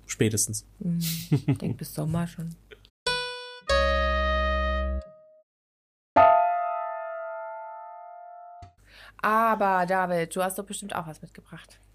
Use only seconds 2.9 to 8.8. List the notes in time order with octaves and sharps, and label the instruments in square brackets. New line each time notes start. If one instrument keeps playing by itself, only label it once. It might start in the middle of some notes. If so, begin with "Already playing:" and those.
[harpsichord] B4
[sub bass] C2 [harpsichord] C#5 [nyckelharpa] D#5
[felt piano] E5 F5 A5 D#6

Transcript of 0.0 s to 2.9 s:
Spätestens. Ich denke bis Sommer schon.